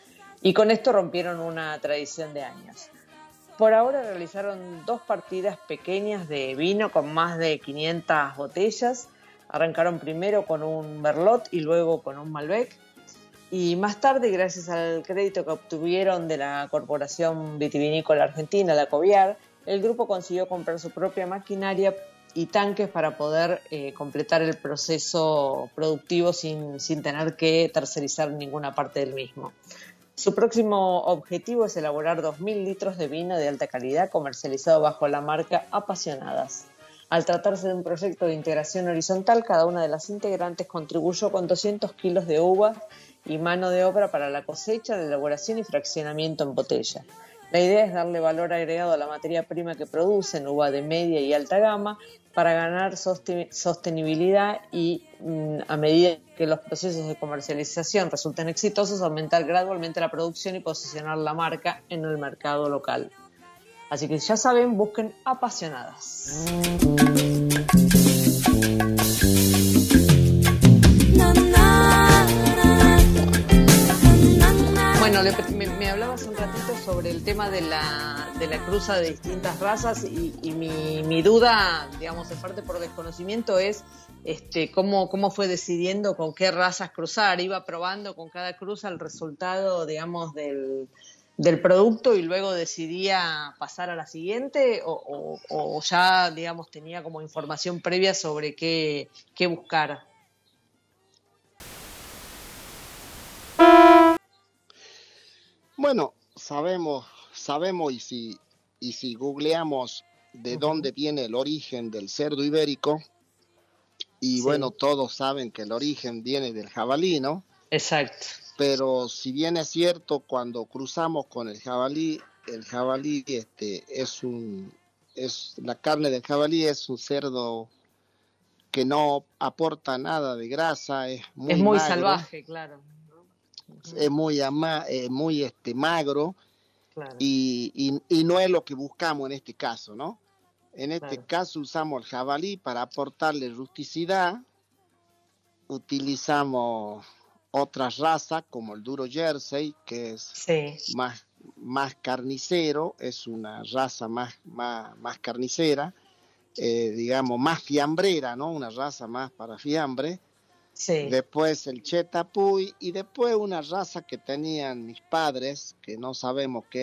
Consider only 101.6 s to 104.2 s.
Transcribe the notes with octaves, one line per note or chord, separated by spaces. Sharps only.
E4 F4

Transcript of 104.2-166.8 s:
Bueno, sabemos sabemos y si, y si googleamos de dónde viene el origen del cerdo ibérico, y bueno, todos saben que el origen viene del jabalí, ¿no? Exacto. Pero si bien es cierto, cuando cruzamos con el jabalí, el jabalí este, es un, es, la carne del jabalí es un cerdo que no aporta nada de grasa, es muy, es muy salvaje, claro. Es muy, ama, muy este, magro y, y, no es lo que buscamos en este caso, ¿no? En este caso usamos el jabalí para aportarle rusticidad, utilizamos otras razas como el duro jersey, que es más, más carnicero, es una raza más, más, más carnicera, eh, digamos, más fiambrera, ¿no? Una raza más para fiambre. Después el Chetapuy y después una raza que tenían mis padres, que no sabemos que